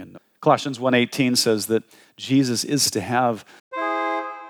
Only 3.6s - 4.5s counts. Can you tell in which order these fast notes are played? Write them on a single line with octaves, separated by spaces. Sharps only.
C5 E4 G#4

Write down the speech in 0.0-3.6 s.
And Colossians 1:18 says that Jesus is to have